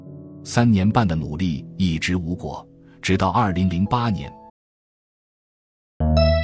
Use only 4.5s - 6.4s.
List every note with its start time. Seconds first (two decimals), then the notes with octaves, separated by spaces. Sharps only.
6.00 D#2
6.17 E5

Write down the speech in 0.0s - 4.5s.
三年半的努力一直无果，直到二零零八年。